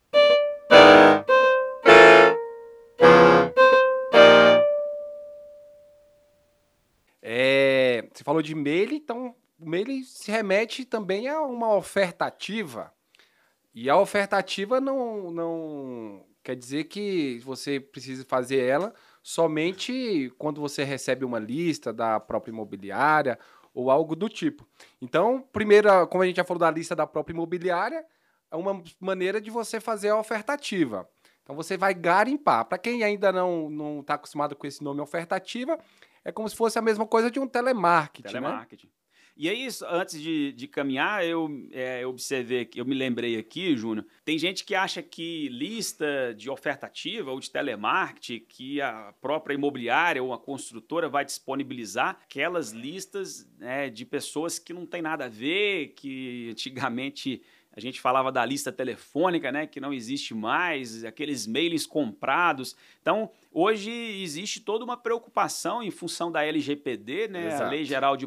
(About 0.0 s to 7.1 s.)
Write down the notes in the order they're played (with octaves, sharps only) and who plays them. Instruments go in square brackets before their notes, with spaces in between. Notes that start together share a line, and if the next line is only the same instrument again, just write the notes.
[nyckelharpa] D5
[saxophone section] G#2 D#3 G#3 B3 E4 [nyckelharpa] D5
[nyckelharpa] C5
[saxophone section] E3 A3 C#4 F4 A4 [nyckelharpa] A#4
[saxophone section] E2 C#3 F3 [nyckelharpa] B4
[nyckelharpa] C5
[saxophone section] A#2 F3 A#3 D#4 G4 [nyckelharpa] D5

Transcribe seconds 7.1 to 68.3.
É, você falou de mail, então o mail se remete também a uma oferta ativa. E a oferta ativa não, não quer dizer que você precisa fazer ela somente quando você recebe uma lista da própria imobiliária ou algo do tipo. Então, primeiro, como a gente já falou da lista da própria imobiliária, é uma maneira de você fazer a oferta ativa. Então você vai garimpar. Para quem ainda não está acostumado com esse nome oferta ativa, é como se fosse a mesma coisa de um telemarketing. Né? Telemarketing. Né? E aí, antes de, de caminhar, eu é, observei, eu me lembrei aqui, Júnior, tem gente que acha que lista de oferta ativa ou de telemarketing, que a própria imobiliária ou a construtora vai disponibilizar aquelas listas né, de pessoas que não tem nada a ver, que antigamente a gente falava da lista telefônica, né, que não existe mais, aqueles mails comprados. Então, hoje existe toda uma preocupação em função da LGPD, né, a Lei Geral de